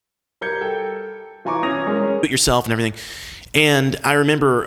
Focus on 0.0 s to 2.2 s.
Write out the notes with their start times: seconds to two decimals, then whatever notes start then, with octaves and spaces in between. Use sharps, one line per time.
0.41 G3 A#4 G6 G#6 C#7
0.61 A4 G5
1.45 E3 F4 G#5 A#5 C#6 D6
1.63 C#4 D#6 G#6 A#6 F7
1.86 G#3 C#4 G#4 A#4 C#5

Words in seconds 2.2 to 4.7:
it yourself and everything. And I remember,